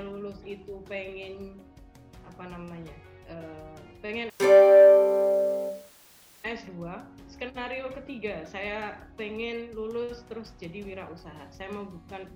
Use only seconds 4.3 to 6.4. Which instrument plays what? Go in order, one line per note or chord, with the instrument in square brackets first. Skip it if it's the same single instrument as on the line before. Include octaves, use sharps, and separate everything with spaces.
[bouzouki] G3 C4 A4 D5